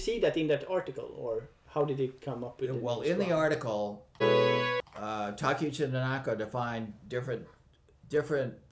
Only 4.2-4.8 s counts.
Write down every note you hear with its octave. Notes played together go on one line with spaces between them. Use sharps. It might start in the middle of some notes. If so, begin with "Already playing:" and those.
Already playing: B2 G#3 B3 E4 A4 B4 C#5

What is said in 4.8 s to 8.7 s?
uh, Takeuchi Nonaka defined different different